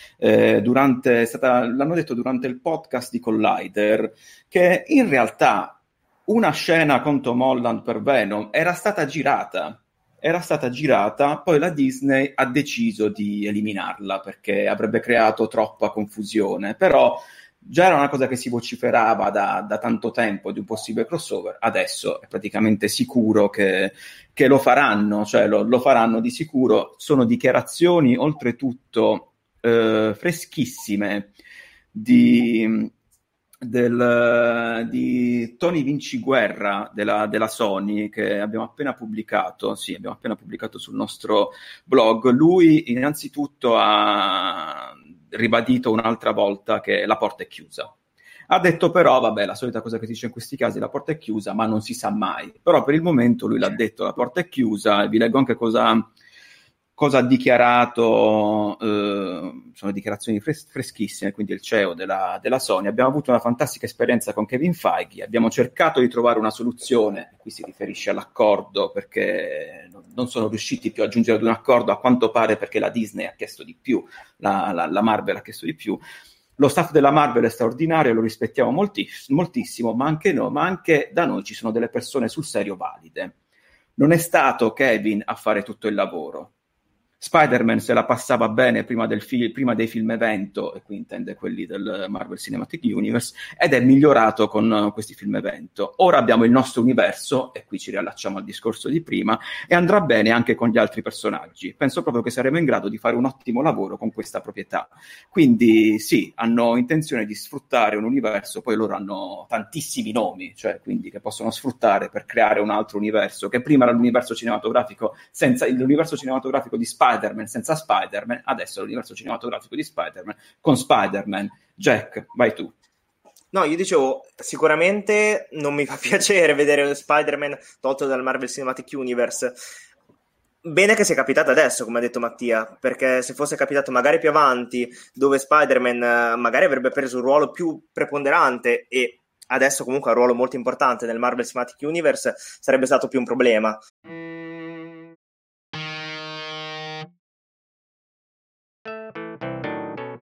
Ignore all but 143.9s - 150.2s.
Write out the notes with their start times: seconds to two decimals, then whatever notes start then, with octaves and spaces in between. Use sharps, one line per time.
144.05 E3
145.74 D#3
148.85 A3 E5
149.15 E3 A3
149.41 C2 E3 C4
149.64 A2 D#3 F#3 D4 D#4
149.97 B2 C#4 A4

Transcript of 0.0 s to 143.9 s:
eh, durante, stata, l'hanno detto durante il podcast di Collider, che in realtà una scena con Tom Holland per Venom era stata girata, era stata girata, poi la Disney ha deciso di eliminarla perché avrebbe creato troppa confusione, però già era una cosa che si vociferava da, da, tanto tempo di un possibile crossover, adesso è praticamente sicuro che, che lo faranno, cioè lo, lo, faranno di sicuro, sono dichiarazioni oltretutto eh, freschissime di, del, di Tony Vinci Guerra della, della, Sony che abbiamo appena pubblicato, sì, abbiamo appena pubblicato sul nostro blog. Lui innanzitutto ha ribadito un'altra volta che la porta è chiusa. Ha detto però, vabbè, la solita cosa che si dice in questi casi, la porta è chiusa, ma non si sa mai. Però per il momento lui l'ha detto, la porta è chiusa, vi leggo anche cosa cosa ha dichiarato, eh, sono dichiarazioni fres- freschissime, quindi il CEO della, della, Sony, abbiamo avuto una fantastica esperienza con Kevin Feige, abbiamo cercato di trovare una soluzione, qui si riferisce all'accordo perché non sono riusciti più a giungere ad un accordo, a quanto pare perché la Disney ha chiesto di più, la, la, la Marvel ha chiesto di più. Lo staff della Marvel è straordinario, lo rispettiamo moltiss- moltissimo, ma anche, no, ma anche da noi ci sono delle persone sul serio valide. Non è stato Kevin a fare tutto il lavoro, Spider-Man se la passava bene prima, fi- prima, dei film evento, e qui intende quelli del Marvel Cinematic Universe, ed è migliorato con uh, questi film evento. Ora abbiamo il nostro universo, e qui ci riallacciamo al discorso di prima, e andrà bene anche con gli altri personaggi. Penso proprio che saremo in grado di fare un ottimo lavoro con questa proprietà. Quindi sì, hanno intenzione di sfruttare un universo, poi loro hanno tantissimi nomi, cioè quindi che possono sfruttare per creare un altro universo, che prima era l'universo cinematografico, senza l'universo cinematografico di Spider-Man, Spider-Man senza Spider-Man, adesso l'universo cinematografico di Spider-Man con Spider-Man. Jack, vai tu. No, io dicevo, sicuramente non mi fa piacere vedere Spider-Man tolto dal Marvel Cinematic Universe. Bene che sia capitato adesso, come ha detto Mattia, perché se fosse capitato magari più avanti, dove Spider-Man eh, magari avrebbe preso un ruolo più preponderante e adesso comunque ha un ruolo molto importante nel Marvel Cinematic Universe, sarebbe stato più un problema.